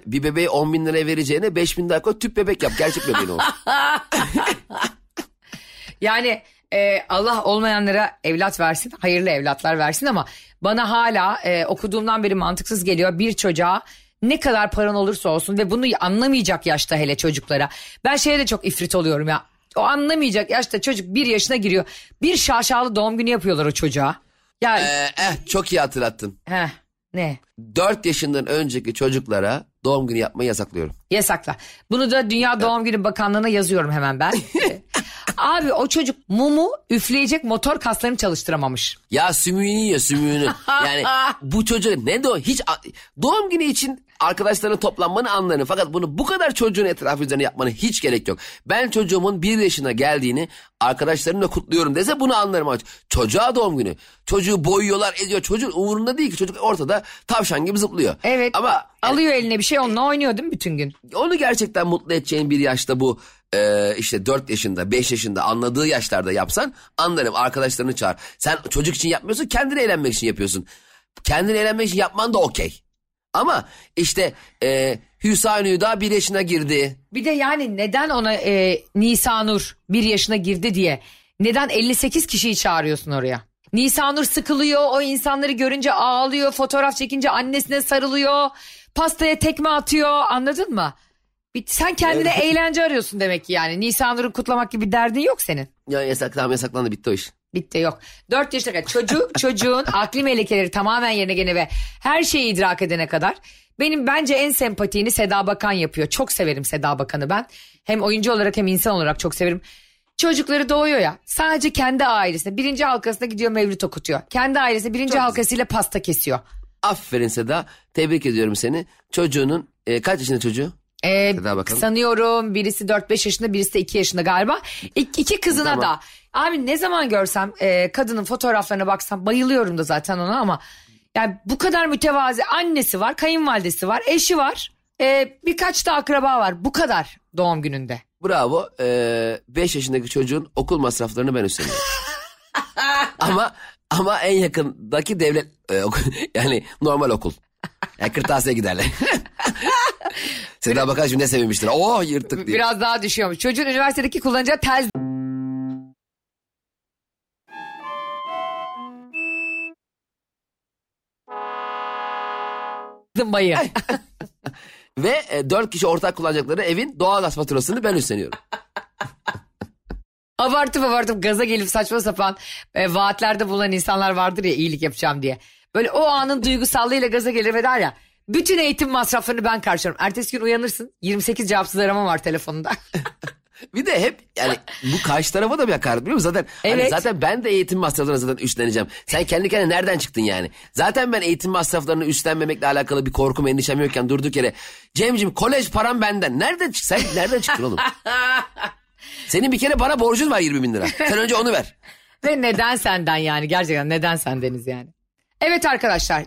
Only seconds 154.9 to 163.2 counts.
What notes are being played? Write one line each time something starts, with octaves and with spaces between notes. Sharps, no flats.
C3
G#5 A5
D5 C6
E5 F#5
B3
E4 E7
G#3 B3 C#4 G#4